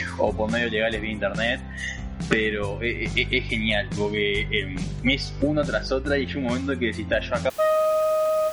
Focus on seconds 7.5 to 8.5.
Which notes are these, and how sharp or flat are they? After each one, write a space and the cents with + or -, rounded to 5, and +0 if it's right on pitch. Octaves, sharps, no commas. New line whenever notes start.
D#5 +5